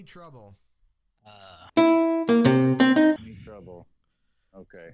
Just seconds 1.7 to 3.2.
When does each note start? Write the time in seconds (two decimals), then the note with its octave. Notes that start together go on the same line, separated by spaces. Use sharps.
1.77 E4
2.29 A#3
2.45 C3
2.80 C4
2.96 D#4